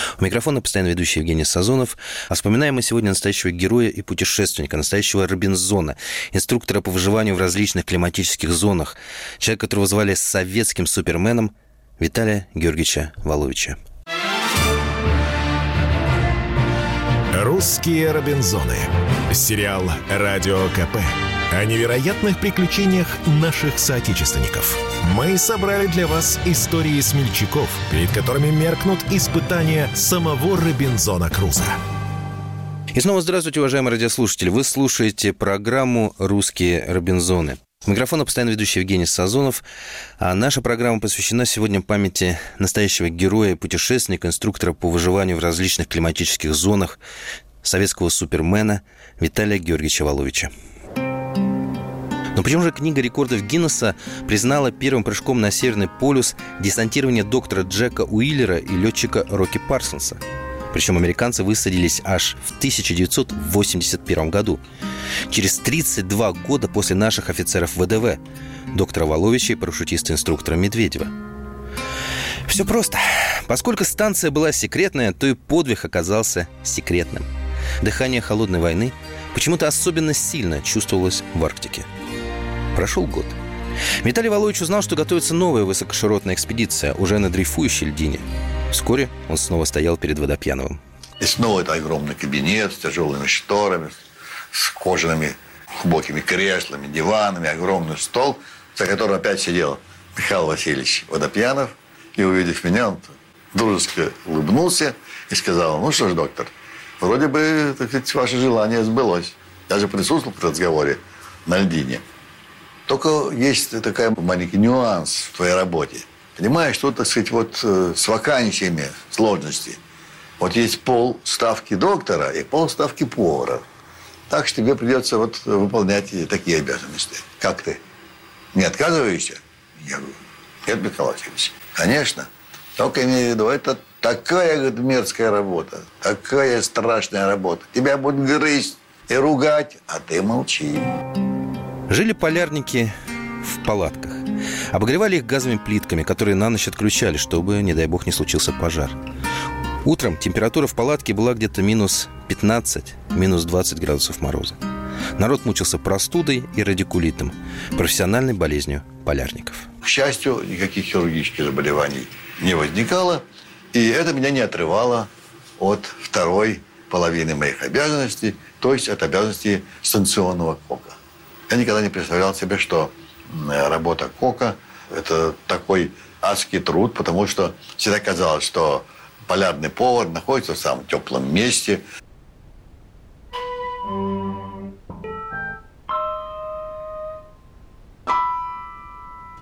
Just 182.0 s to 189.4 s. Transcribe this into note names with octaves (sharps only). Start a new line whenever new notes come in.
B4 B5
G2 G3
F1 E2 G3
A4
G#1 G#2 G5
D#5 C6 E6
B5 D6 E6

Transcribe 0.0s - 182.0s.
У микрофона постоянно ведущий Евгений Сазонов. А вспоминаем мы сегодня настоящего героя и путешественника, настоящего Робинзона, инструктора по выживанию в различных климатических зонах, человека, которого звали советским суперменом Виталия Георгиевича Воловича. «Русские Робинзоны». Сериал «Радио КП» о невероятных приключениях наших соотечественников. Мы собрали для вас истории смельчаков, перед которыми меркнут испытания самого Робинзона Круза. И снова здравствуйте, уважаемые радиослушатели. Вы слушаете программу «Русские Робинзоны». У микрофона постоянно ведущий Евгений Сазонов. А наша программа посвящена сегодня памяти настоящего героя путешественника, инструктора по выживанию в различных климатических зонах, советского супермена Виталия Георгиевича Воловича. Но почему же книга рекордов Гиннесса признала первым прыжком на Северный полюс десантирование доктора Джека Уиллера и летчика Рокки Парсонса? Причем американцы высадились аж в 1981 году. Через 32 года после наших офицеров ВДВ, доктора Воловича и парашютиста-инструктора Медведева. Все просто. Поскольку станция была секретная, то и подвиг оказался секретным. Дыхание холодной войны почему-то особенно сильно чувствовалось в Арктике. Прошел год. Виталий Волович узнал, что готовится новая высокоширотная экспедиция уже на дрейфующей льдине– Вскоре он снова стоял перед Водопьяновым. И снова это огромный кабинет с тяжелыми шторами, с кожаными глубокими креслами, диванами, огромный стол, за которым опять сидел Михаил Васильевич Водопьянов. И, увидев меня, он дружески улыбнулся и сказал, ну что ж, доктор, вроде бы, так сказать, ваше желание сбылось. Я же присутствовал в разговоре на льдине. Только есть такой маленький нюанс в твоей работе– Понимаешь, что, так сказать, вот э, с вакансиями сложности. Вот есть пол ставки доктора и пол ставки повара. Так что тебе придется вот выполнять такие обязанности. Как ты? Не отказываешься? Я говорю, нет, Михаил конечно. Только имею в виду, это такая говорит, мерзкая работа, такая страшная работа. Тебя будут грызть и ругать, а ты молчи. Жили полярники в палатках. Обогревали их газовыми плитками, которые на ночь отключали, чтобы, не дай бог, не случился пожар. Утром температура в палатке была где-то минус 15, минус 20 градусов мороза. Народ мучился простудой и радикулитом, профессиональной болезнью полярников. К счастью, никаких хирургических заболеваний не возникало, и это меня не отрывало от второй половины моих обязанностей, то есть от обязанностей станционного кока. Я никогда не представлял себе, что работа кока– это такой адский труд, потому что всегда казалось, что полярный повар находится в самом теплом месте,